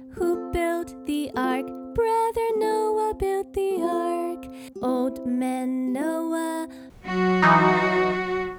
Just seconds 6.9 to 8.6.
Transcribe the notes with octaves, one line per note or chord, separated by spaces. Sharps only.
F#3 F#4
E3 D#4